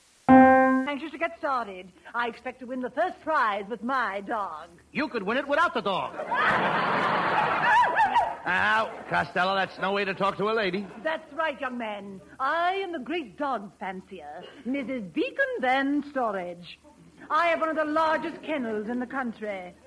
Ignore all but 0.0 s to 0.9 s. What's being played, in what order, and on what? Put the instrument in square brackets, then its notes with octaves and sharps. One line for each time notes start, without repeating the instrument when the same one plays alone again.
[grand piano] C4